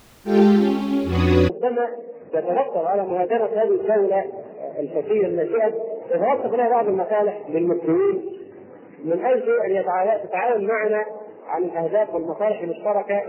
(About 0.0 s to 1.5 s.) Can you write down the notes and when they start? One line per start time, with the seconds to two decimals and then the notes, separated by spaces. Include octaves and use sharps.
0.24 G#3 F4 G4 A4 G5
0.55 C#4
1.03 F2 D4 F#4 B4 C#5 D#6